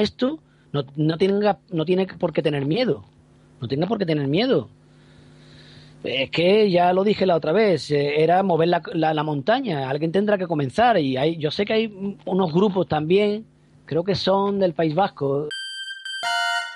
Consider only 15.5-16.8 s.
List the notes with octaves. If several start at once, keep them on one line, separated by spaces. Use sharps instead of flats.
G6
G6
F5 A#5 F#6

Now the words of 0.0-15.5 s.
esto, no, no, tenga, no tiene por qué tener miedo. No tiene por qué tener miedo. Es que ya lo dije la otra vez, eh, era mover la, la, montaña, alguien tendrá que comenzar y hay, yo sé que hay unos grupos también, creo que son del País Vasco,